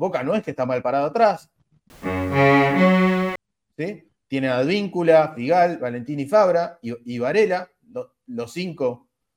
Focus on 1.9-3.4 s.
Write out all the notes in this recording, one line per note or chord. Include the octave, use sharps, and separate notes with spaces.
F#2
C#3
F#3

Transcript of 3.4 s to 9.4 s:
¿sí? Tiene a Advíncula, Figal, Valentín y Fabra y, y Varela, lo- los cinco